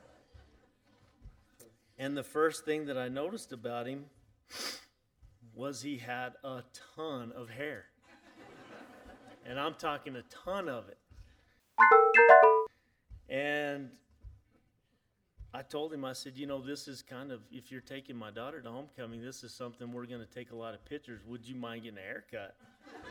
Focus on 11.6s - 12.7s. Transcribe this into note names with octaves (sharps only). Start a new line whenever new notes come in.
A5 A#5 C6 F#6 A6 C7
A4 A#4 G5 E6
A#4 A#5 G6 A6 C7 E7
D5 E5 F#5 C6 F#6 A6
A4 B5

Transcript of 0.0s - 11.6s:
And the first thing that I noticed about him was he had a ton of hair. And I'm talking a ton of it.